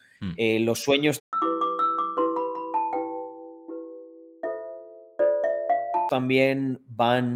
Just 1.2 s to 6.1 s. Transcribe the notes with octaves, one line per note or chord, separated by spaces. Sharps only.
E6
E4 G4 B4 D6
D6
E6
D6
E4 G4 B4 C6
B5
B5
A5
E4 G4 B4 G5
E4 G4 B4
F4 A4 C5 E5
F4 A4 C5 D5
E5
F5
F4 A5